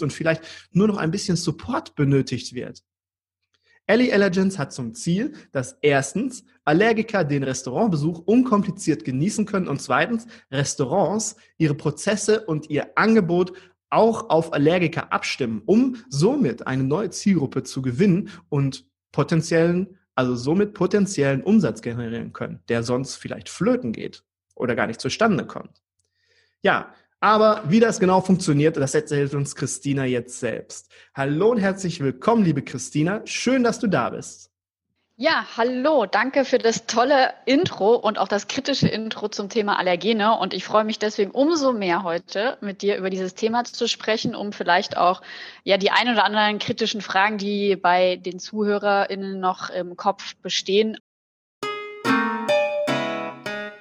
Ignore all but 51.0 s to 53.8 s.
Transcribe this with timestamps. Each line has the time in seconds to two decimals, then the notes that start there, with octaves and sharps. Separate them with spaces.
51.63 G#4
52.05 A3 A#3 C4 F4 F#4 A#4
52.48 D5 G#5
52.87 C#3 G#3 B3 E4
53.46 G#3